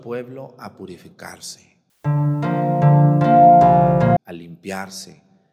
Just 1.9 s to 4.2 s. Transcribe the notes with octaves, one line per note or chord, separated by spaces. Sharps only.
D3
F3 A#3
D3
F3 A#3
C2
A#2 A#3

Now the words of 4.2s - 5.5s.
a limpiarse,